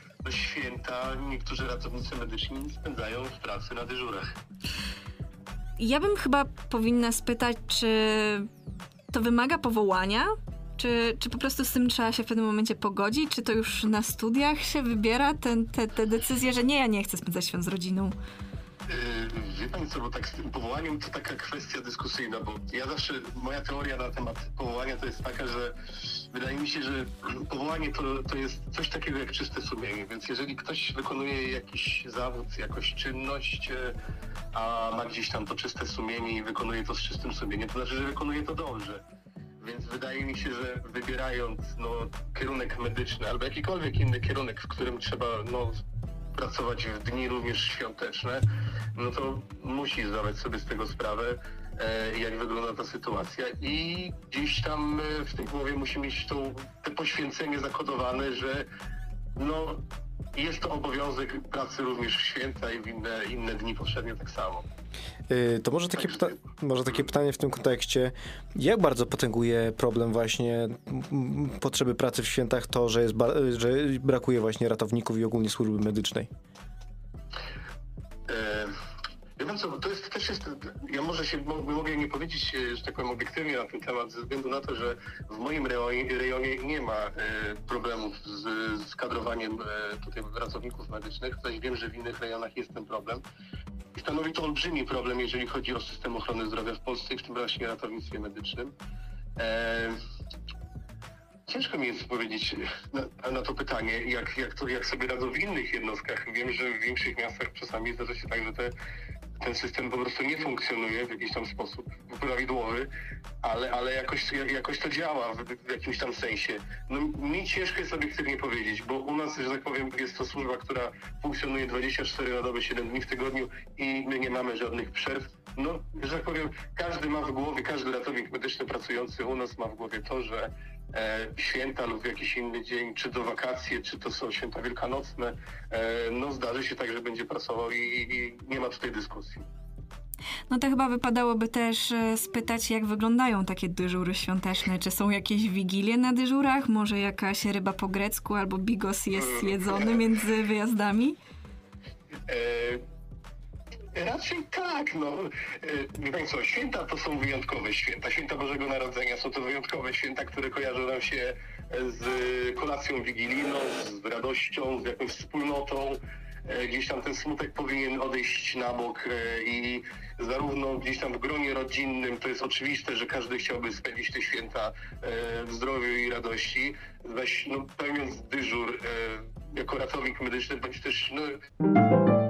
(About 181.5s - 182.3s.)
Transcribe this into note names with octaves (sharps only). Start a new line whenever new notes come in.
D#3 G3
A2 F5
E3 G3 C5
A2 D5